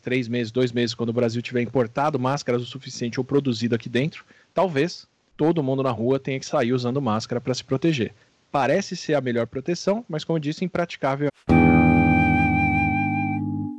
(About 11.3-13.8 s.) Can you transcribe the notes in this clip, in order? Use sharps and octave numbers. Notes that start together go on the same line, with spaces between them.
E2 G#2 D#3 B3 D4 G5 G#5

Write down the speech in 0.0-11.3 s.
três meses, dois meses, quando o Brasil tiver importado máscaras o suficiente ou produzido aqui dentro, talvez todo mundo na rua tenha que sair usando máscara para se proteger parece ser a melhor proteção, mas como eu disse, impraticável